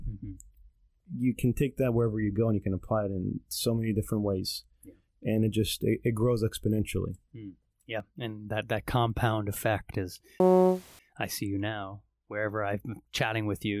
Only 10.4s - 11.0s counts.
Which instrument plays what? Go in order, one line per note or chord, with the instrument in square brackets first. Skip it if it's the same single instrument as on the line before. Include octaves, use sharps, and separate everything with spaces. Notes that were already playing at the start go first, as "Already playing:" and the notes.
Already playing: [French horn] F#3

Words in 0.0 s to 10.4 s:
Mhm. You can take that wherever you go, and you can apply it in so many different ways. Yeah. And it just it, it grows exponentially. Yeah, and that that compound effect is